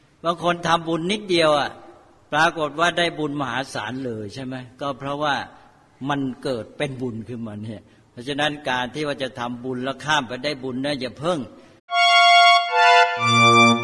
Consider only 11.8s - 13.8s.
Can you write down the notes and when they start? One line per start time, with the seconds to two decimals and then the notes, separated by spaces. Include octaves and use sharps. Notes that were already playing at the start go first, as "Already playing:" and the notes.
11.91 F5 C#6
12.70 B4 F5 A5
13.19 A#2 D6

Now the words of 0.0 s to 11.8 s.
บางคนทำบุญนิดเดียวอะปรากฏว่าได้บุญมหาศาลเลยใช่ไหมก็เพราะว่ามันเกิดเป็นบุญขึ้นมาเนี่ย เพราะฉะนั้นการที่ว่าจะทำบุญแล้วข้ามไปได้บุญนะอย่าเพิ่ง